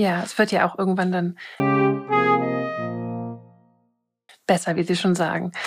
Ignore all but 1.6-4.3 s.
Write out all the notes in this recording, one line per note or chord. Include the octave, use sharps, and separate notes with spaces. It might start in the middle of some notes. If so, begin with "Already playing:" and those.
Already playing: C#3 G#3 G4
C3 F3 A#3 G#4
D#5
A#2 F3 A#3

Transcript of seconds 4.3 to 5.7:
besser, wie Sie schon sagen.